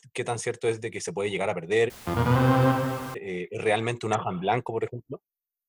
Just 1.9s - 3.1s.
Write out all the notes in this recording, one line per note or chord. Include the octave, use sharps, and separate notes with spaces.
F2
A#2
B2
C3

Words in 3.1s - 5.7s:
Eh, ¿Es realmente un ajo en blanco, por ejemplo?